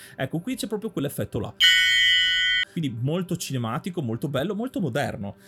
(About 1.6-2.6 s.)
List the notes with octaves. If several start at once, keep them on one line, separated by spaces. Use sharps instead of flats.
F#6 A#6 B6 C#7 F#7 G7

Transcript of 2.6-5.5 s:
Quindi molto cinematico, molto bello, molto moderno.